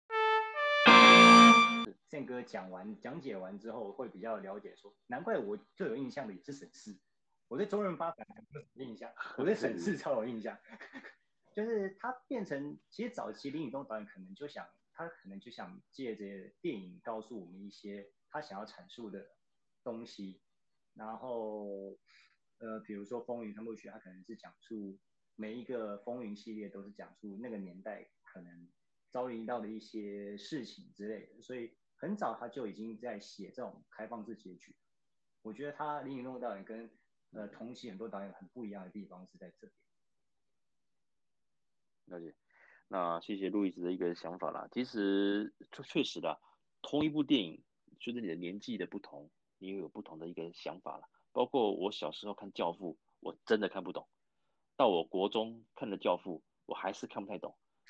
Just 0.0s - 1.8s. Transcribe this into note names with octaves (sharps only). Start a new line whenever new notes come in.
A4
D5
A#3 C5 D6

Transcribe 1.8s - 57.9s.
宪哥讲完讲解完之后，会比较了解说，难怪我最有印象的也是沈氏。我对周润发反而没有印象，我对沈氏超有印象。就是他变成，其实早期林岭东导演可能就想，他可能就想借着电影告诉我们一些他想要阐述的东西。然后，呃，比如说《风云三部曲》，他可能是讲述。每一个风云系列都是讲述那个年代可能遭遇到的一些事情之类的，所以很早他就已经在写这种开放式结局。我觉得他林岭东导演跟呃同期很多导演很不一样的地方是在这边。了解，那谢谢路易斯的一个想法啦。其实确确实的，同一部电影，随着你的年纪的不同，你又有不同的一个想法了。包括我小时候看《教父》，我真的看不懂。到我国中看的《教父》，我还是看不太懂，